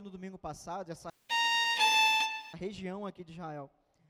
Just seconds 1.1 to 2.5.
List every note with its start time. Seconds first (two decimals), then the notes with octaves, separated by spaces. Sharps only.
1.30 A#5
1.78 A5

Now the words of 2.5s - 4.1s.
região aqui de Israel,